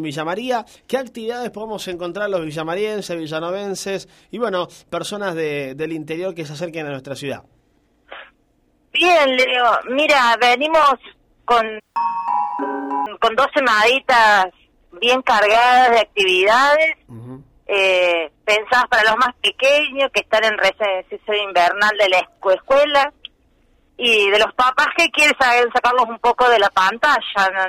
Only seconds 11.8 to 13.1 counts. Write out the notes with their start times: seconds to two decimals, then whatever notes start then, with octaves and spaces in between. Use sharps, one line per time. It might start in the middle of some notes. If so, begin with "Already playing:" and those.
11.96 A#5 C#6
12.28 G#5 B5
12.59 C#4 G#4 C#5
12.90 G#5 B5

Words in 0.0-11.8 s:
Villa María. ¿Qué actividades podemos encontrar los villamarienses, villanovenses y, bueno, personas de- del interior que se acerquen a nuestra ciudad? Bien, Leo. Mira, venimos con,